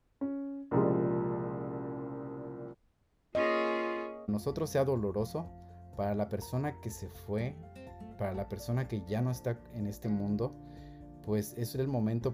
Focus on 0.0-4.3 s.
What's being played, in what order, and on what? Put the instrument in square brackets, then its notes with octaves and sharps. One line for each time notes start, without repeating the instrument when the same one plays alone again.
[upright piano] C#4
C2 A#2 C#3 F3 G3 G#3
[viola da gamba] A#3 C#4 G#4 [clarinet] F4 [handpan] D#5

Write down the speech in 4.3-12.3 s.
nosotros sea doloroso, para la persona que se fue, para la persona que ya no está en este mundo, pues es el momento